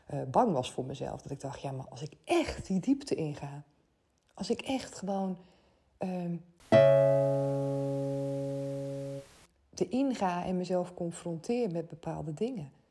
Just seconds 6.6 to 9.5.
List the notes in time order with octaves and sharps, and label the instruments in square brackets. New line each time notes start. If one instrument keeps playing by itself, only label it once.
[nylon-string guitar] C#3 E5